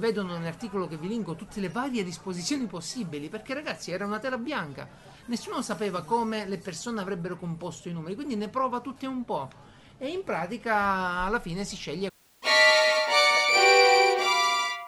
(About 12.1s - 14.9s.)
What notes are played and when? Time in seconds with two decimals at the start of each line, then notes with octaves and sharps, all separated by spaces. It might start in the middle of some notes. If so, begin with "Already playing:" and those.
12.45 D#5 A5 C#6 D6 F6 B6
13.08 D5 F#5 A#5 D6 C#7
13.51 F#4 G4 B4 G5 D7
14.22 F5 B5 D6